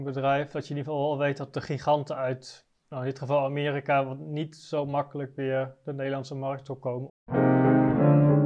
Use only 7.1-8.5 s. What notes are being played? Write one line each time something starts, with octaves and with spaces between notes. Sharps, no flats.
C3 F3 A#3 D#4 G#4
D#3 G#3 C4 D#4 G#4
D3 F3 A3 C#4 F4
D#3 G#3 C#4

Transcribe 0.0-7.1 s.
bedrijf, dat je in ieder geval wel weet dat de giganten uit, nou in dit geval Amerika, niet zo makkelijk weer de Nederlandse markt opkomen.